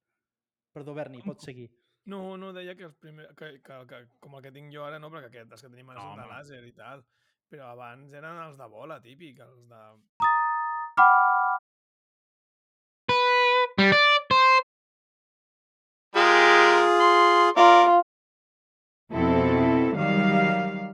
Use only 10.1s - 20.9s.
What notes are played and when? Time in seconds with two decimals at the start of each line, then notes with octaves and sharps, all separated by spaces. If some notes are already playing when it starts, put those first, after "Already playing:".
10.20 A#5 D#6 A6
10.97 F#5 G5 B5 D6 F6
13.09 B4
13.79 G3
13.92 D5
14.31 C5
16.15 G#3 F4 G4 G#4 A#4
17.00 C6
17.57 F4 A#4 D5
19.12 F2 B2 C4 E4 A4
19.95 D#3 F#3 G3 F5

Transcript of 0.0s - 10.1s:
Perdó, Berni, pots seguir. No, no, deia que, els primer, que, que, que com el que tinc jo ara, no, perquè aquest, els que tenim ara No, són de làser i tal. Però abans eren els de bola, típic, els de...